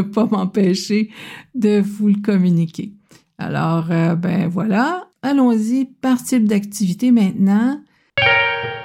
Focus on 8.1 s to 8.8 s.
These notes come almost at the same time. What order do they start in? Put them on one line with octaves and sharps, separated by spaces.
C#5 G5 A#4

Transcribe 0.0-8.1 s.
pas m'empêcher de vous le communiquer. Alors, euh, ben voilà, allons-y par type d'activité maintenant.